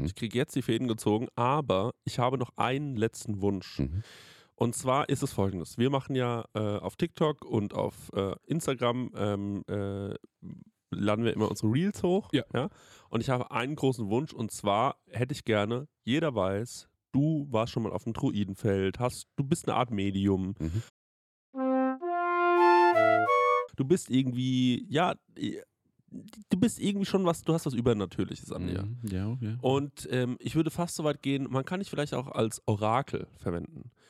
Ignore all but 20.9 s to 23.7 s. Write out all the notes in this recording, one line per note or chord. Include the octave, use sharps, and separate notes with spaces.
C4
F4
A5
A2 E5 F5
B4 D5 C#6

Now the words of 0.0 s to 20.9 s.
Mhm. Ich kriege jetzt die Fäden gezogen, aber ich habe noch einen letzten Wunsch. Mhm. Und zwar ist es folgendes. Wir machen ja äh, auf TikTok und auf äh, Instagram ähm, äh, laden wir immer unsere Reels hoch. Ja. Und ich habe einen großen Wunsch und zwar hätte ich gerne, jeder weiß, du warst schon mal auf dem Druidenfeld, hast, du bist eine Art Medium, Mhm.